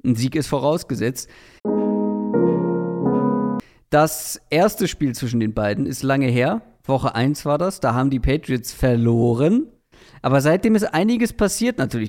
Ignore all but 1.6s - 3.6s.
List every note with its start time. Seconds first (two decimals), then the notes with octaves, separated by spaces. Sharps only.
1.65 G#3 B3 D#4 G#4
2.34 C#3 F3 A#3 F4 A#4
3.01 C#3 G#3 B3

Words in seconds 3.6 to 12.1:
Das erste Spiel zwischen den beiden ist lange her. Woche 1 war das. Da haben die Patriots verloren. Aber seitdem ist einiges passiert natürlich.